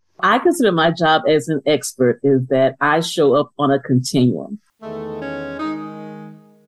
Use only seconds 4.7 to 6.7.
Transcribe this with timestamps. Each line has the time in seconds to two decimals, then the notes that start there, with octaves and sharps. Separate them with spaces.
4.82 E2 D#3 G#3 A3
5.20 C#4
5.59 D#3 G#3 D#4